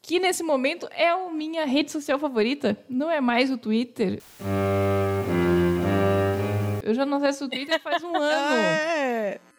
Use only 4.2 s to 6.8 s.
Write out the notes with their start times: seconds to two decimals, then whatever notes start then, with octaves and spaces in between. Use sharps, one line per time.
4.42 G2
5.25 F2
5.82 G2
6.38 G#2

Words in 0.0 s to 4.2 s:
Que nesse momento é a minha rede social favorita. Não é mais o Twitter.